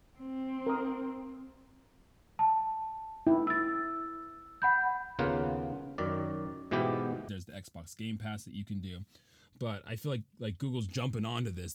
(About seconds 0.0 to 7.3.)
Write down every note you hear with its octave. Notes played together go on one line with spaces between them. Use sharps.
C4
A#4 D#6
A5
E4
E6 A6
F#5 B5 G6
D#2 C#3 A#3 B3 F4 F#5
F#2 D#3 D5
G#2 B2 E3 B3 G4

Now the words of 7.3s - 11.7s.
There's the Xbox Game Pass that you can do. But I feel like like Google's jumping onto this.